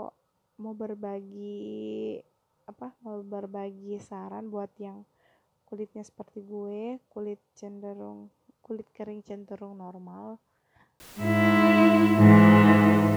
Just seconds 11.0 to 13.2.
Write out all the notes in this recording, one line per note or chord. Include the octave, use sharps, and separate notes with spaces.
G#2 E4
G#2 E3